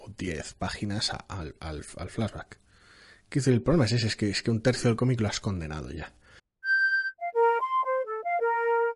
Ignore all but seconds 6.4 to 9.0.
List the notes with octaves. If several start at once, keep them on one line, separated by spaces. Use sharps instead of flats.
G6
F5
A#4
C6
C5
A4
F5
A#4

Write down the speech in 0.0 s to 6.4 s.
10 páginas al, al, flashback. ¿Qué el problema es ese, es que, es que un tercio del cómic lo has condenado ya.